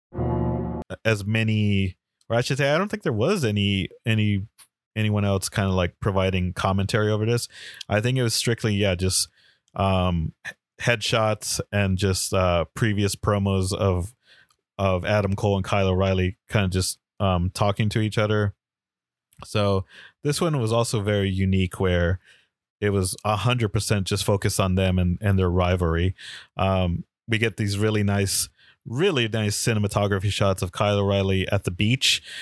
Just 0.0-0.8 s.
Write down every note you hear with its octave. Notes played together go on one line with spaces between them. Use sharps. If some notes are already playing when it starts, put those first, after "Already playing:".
D#2 B2 F3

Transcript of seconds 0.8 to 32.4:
as many or I should say I don't think there was any any anyone else kind of like providing commentary over this. I think it was strictly yeah, just um headshots and just uh previous promos of of Adam Cole and Kyle O'Reilly kind of just um talking to each other. So this one was also very unique where it was a hundred percent just focused on them and, and their rivalry. Um, we get these really nice really nice cinematography shots of Kyle O'Reilly at the beach,